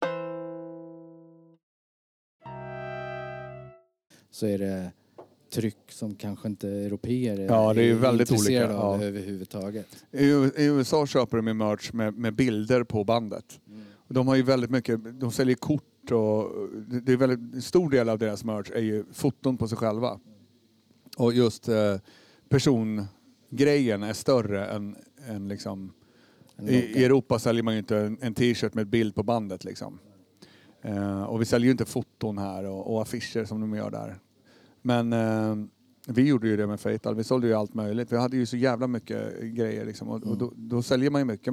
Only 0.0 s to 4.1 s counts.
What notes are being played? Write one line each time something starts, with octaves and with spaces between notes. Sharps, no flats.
E3 C5
C2 F#4 D#5 E5 G5 A#5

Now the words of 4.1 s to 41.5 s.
så är det tryck som kanske inte europeer Ja, det är väldigt intresserade olika, av ja. överhuvudtaget. I, I USA köper de ju merch med, med bilder på bandet. Och De har ju väldigt mycket, de säljer kort och det är väldigt en stor del av deras merch är ju foton på sig själva. Och just eh, persongrejen är större än, än liksom... I, Europa säljer man ju inte en, en t-shirt med bild på bandet liksom. Eh, och vi säljer ju inte foton här och, och affischer som de gör där. Men eh, vi gjorde ju det med Fatal. Vi sålde ju allt möjligt. Vi hade ju så jävla mycket grejer liksom. Och, och då, då säljer man ju mycket.